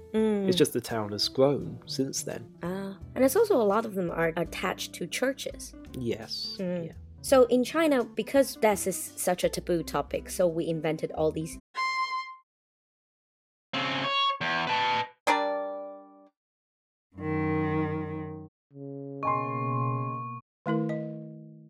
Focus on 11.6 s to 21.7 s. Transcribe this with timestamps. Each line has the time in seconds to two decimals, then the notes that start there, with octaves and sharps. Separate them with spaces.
11.76 C6
13.74 C#3 C4
14.04 C#5
14.41 E2
14.67 B4 A5
15.27 G3 D4 A#4 D5
17.16 F#2 D#3
18.73 C#3
19.23 B2 A#3 D#5 G#5 C6 C#6
20.66 D#3 A3 E4 A#4
20.89 D#5